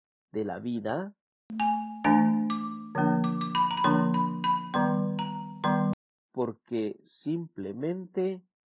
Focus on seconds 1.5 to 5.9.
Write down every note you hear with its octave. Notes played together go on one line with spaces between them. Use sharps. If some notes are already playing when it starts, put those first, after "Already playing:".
Already playing: A3
G#5
E3 A3 D4 G#5
D6
D3 F3 A#3 D4
D6
D6
B5
A#5
B5
D3 F3 A#3 D4 C6
B5
B5
D#3 G3 B3 C6
A#5
D#3 G3 B3 C6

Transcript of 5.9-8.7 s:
porque simplemente